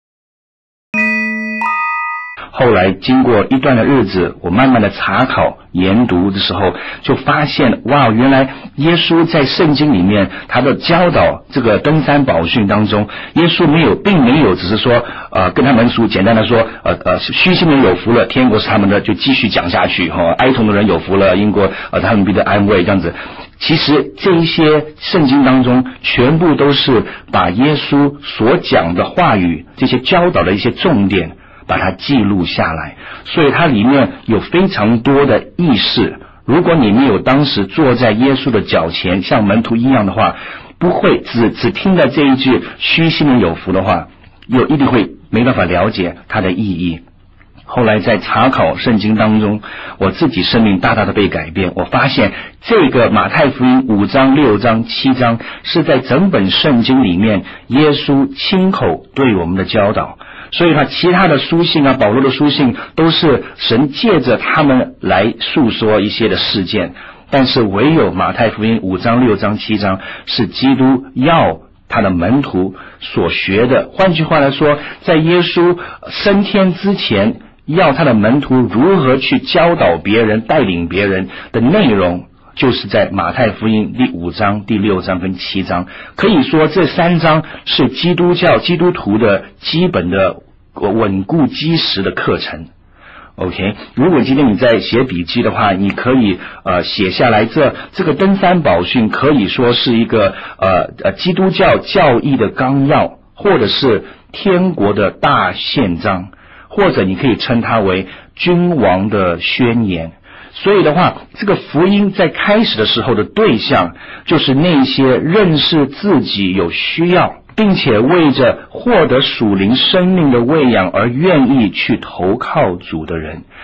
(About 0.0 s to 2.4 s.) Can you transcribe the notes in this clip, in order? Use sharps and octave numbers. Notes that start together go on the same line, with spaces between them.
A3 B6 D#7
A#5 B5 D#6